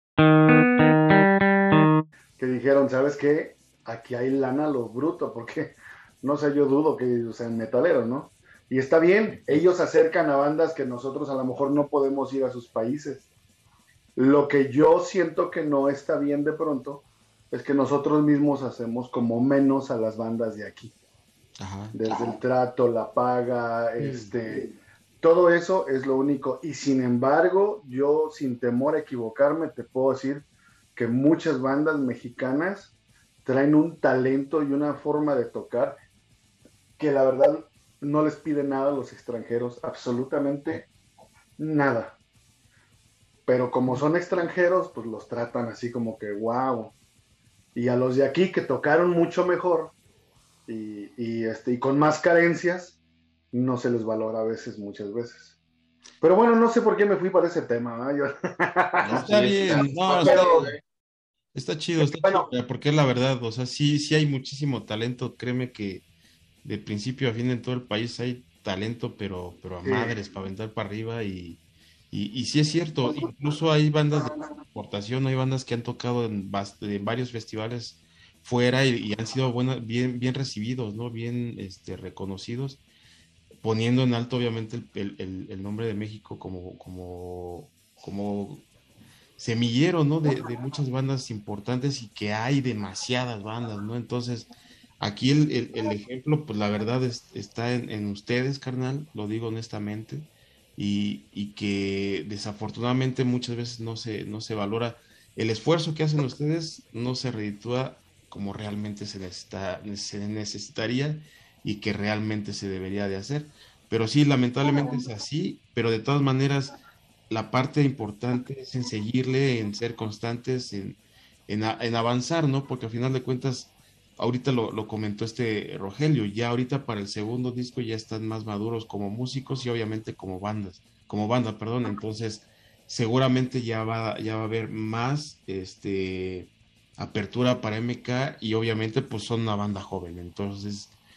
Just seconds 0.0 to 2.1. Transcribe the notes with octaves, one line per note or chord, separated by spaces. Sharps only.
D#3
B3
D#3
G3
G3
D#3